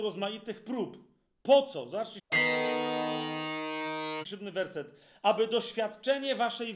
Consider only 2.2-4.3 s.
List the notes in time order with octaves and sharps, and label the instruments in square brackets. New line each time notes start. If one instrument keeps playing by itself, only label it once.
[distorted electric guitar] D#3 [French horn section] B3 A4 D#5 [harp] B6 C7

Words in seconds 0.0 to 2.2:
rozmaitych prób. Po co? Zobaczcie